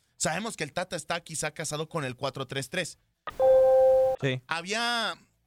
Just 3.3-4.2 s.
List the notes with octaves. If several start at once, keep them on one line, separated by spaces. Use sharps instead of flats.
C5 G5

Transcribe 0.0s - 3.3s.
Sabemos que el Tata está quizá casado con el 4-3-3